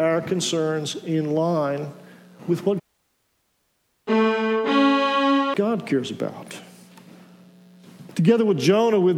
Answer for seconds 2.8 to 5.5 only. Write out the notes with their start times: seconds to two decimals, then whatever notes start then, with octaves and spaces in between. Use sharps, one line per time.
4.08 A3
4.66 C#4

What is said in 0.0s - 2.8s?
our concerns in line with what